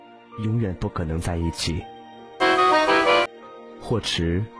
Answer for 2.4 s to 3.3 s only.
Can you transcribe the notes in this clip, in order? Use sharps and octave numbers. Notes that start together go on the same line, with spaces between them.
E4 F#4 C5
F#4 D#6
D#4 A#5
E4 G4 B4
F4 B4 D5